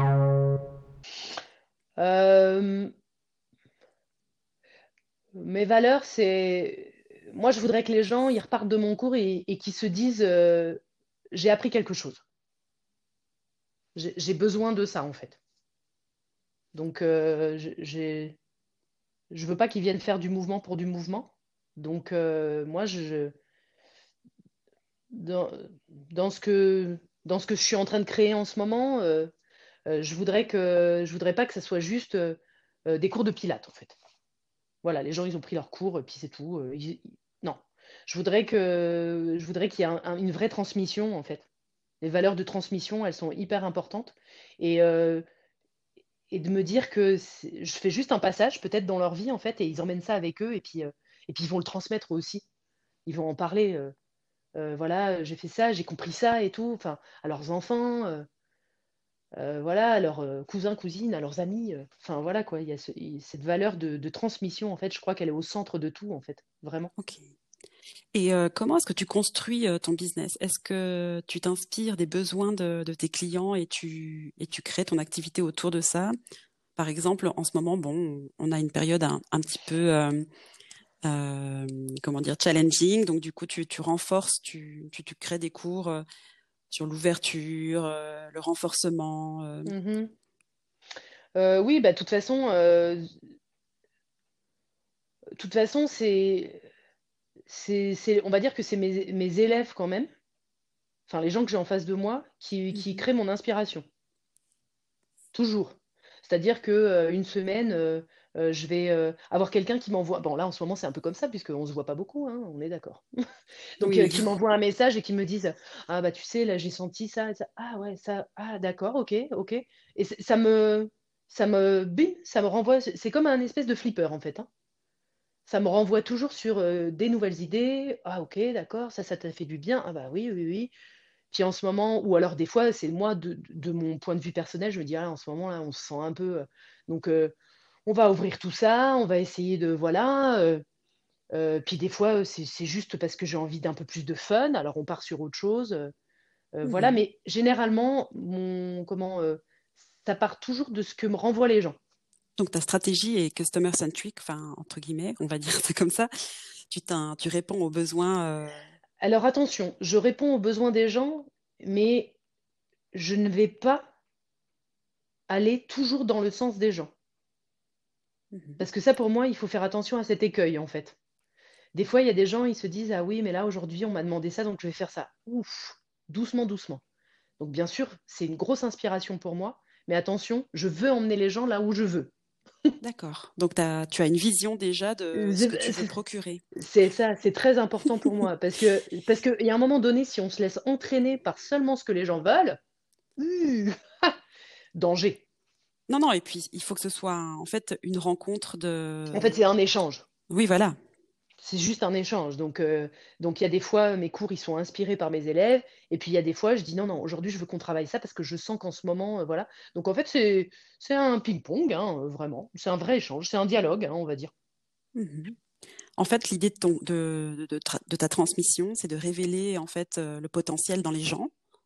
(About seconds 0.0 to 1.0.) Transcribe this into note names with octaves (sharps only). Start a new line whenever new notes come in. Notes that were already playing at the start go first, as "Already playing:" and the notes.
Already playing: C#3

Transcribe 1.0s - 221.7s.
Euh, Mes valeurs, c'est. Moi, je voudrais que les gens ils repartent de mon cours et, qu'ils se disent euh, j'ai appris quelque chose. J'ai besoin de ça, en fait. Donc, euh, je ne veux pas qu'ils viennent faire du mouvement pour du mouvement. Donc, euh, moi, je, dans, ce que, dans ce que je suis en train de créer en ce moment, euh, je voudrais que je voudrais pas que ça soit juste des cours de pilates, en fait. Voilà, les gens, ils ont pris leur cours, et puis c'est tout. Je voudrais que je voudrais qu'il y ait une vraie transmission, en fait. Les valeurs de transmission, elles sont hyper importantes. Et et de me dire que je fais juste un passage peut-être dans leur vie en fait et ils emmènent ça avec eux et puis, euh, et puis ils vont le transmettre aussi. Ils vont en parler. Euh, euh, voilà, j'ai fait ça, j'ai compris ça et tout. Enfin, à leurs enfants, voilà, à leurs cousins, cousines, à leurs amis. Enfin voilà quoi. Il y a cette valeur de, de, transmission en fait. Je crois qu'elle est au centre de tout en fait, vraiment. Ok. Et euh, comment est-ce que tu construis euh, ton business? Est-ce que tu t'inspires des besoins de, tes clients et tu, et tu crées ton activité autour de ça? Par exemple, en ce moment, bon, on a une période un, petit peu, euh, comment dire, challenging. Donc du coup, tu, tu renforces, tu, tu, crées des cours sur l'ouverture, le renforcement. Mmh oui, bah, toute façon, de toute façon, c'est c'est, on va dire que c'est mes, élèves quand même, enfin les gens que j'ai en face de moi, qui, qui mhm. créent mon inspiration. Toujours. C'est-à-dire que euh, une semaine, euh, euh, je vais avoir quelqu'un qui m'envoie. Bon, là en ce moment c'est un peu comme ça puisqu'on ne se voit pas beaucoup, hein, on est d'accord. Donc qui m'envoie un message et qui me disent ah bah tu sais là j'ai senti ça, et ça. ah ouais ça ah d'accord ok ok et ça me ça me ça me renvoie c'est comme un espèce de flipper en fait. Hein ça me renvoie toujours sur euh, des nouvelles idées. Ah ok, d'accord, ça, ça t'a fait du bien. Ah bah oui, oui, oui. Puis en ce moment, ou alors des fois, c'est moi, de, mon point de vue personnel, je me dis, ah, en ce moment, là, on se sent un peu... Euh, donc, euh, on va ouvrir tout ça, on va essayer de... Voilà. puis des fois, c'est juste parce que j'ai envie d'un peu plus de fun, alors on part sur autre chose. Voilà, mmh mais généralement, mon, comment, ça part toujours de ce que me renvoient les gens. Donc ta stratégie est customer centric, enfin entre guillemets, on va dire ça comme ça. Tu, tu réponds aux besoins. Euh, Alors attention, je réponds aux besoins des gens, mais je ne vais pas aller toujours dans le sens des gens. Mhm. Parce que ça, pour moi, il faut faire attention à cet écueil, en fait. Des fois, il y a des gens, ils se disent Ah oui, mais là, aujourd'hui, on m'a demandé ça, donc je vais faire ça. Ouf, doucement, doucement. Donc, bien sûr, c'est une grosse inspiration pour moi, mais attention, je veux emmener les gens là où je veux. D'accord. Donc as, tu as une vision déjà de ce que tu veux procurer. C'est ça, c'est très important pour moi parce que parce qu'il y a un moment donné, si on se laisse entraîner par seulement ce que les gens veulent, danger. Non, non, et puis il faut que ce soit en fait une rencontre de. En fait, c'est un échange. Oui, voilà c'est juste un échange. Donc, euh, donc il y a des fois, mes cours, ils sont inspirés par mes élèves. Et puis, il y a des fois, je dis non, non, aujourd'hui, je veux qu'on travaille ça parce que je sens qu'en ce moment, euh, voilà. Donc, en fait, c'est, c'est un ping-pong, hein, euh, vraiment. C'est un vrai échange, c'est un dialogue, hein, on va dire. Mhm. En fait, l'idée de, ton, de, de, de, ta transmission, c'est de révéler, en fait, le potentiel dans les gens.